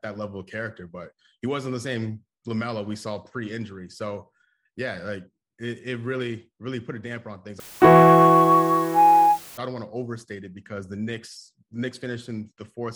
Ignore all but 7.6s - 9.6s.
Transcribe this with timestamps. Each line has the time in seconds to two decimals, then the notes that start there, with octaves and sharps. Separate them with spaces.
7.82 E3 E4 F#4 C#6
8.95 G#5